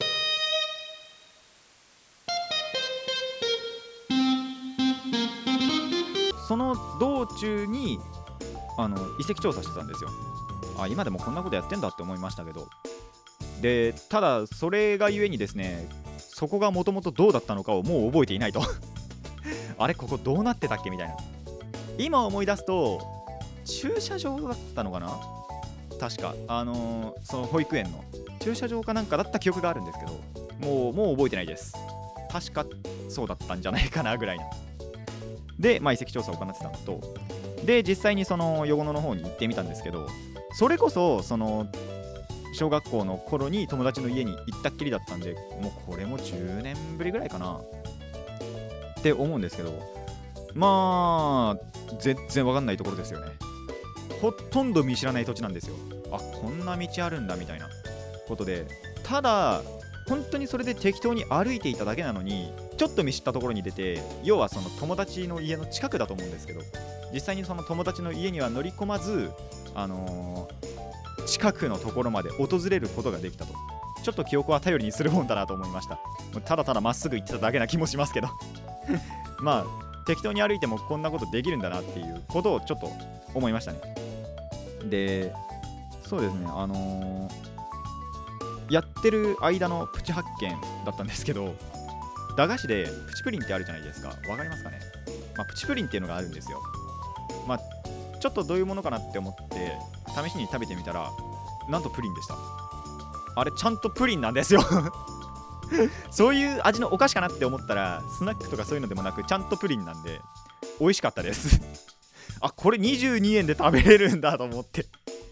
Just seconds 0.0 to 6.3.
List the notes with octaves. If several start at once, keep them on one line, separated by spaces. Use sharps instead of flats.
D#5
F5
D#5
C5
C5
A#4
C4
C4
A#3
C4
C4
D#4
F4
G4